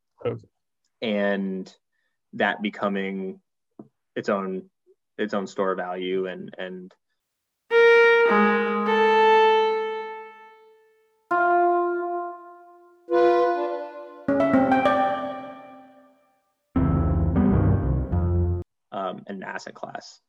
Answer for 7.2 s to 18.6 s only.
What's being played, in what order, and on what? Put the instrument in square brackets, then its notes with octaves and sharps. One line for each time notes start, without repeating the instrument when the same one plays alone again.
[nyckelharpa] A#4
G#3
A4
[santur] F4
[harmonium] F4 B4
D4
[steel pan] C#4
E5
C4
G5
D5
[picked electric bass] F1 C#2 E3 C4
D#2 G3 B3
C2 G2 B2 D#3
C2
F2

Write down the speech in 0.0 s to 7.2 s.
Okay. And that becoming its own its own store value and and